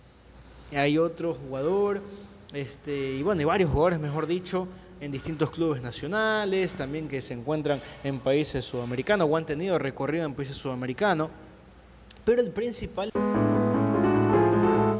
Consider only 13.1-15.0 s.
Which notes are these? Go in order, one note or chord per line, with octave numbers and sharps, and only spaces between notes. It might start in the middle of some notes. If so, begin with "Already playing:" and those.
G#3 B3
A2 B3 D4
G#3 B3
A2 C#4
G#3 F4
D4 F#4
A2
A4
F3 F4 G#4
G#3
F#4 A4
A2
F#4 A4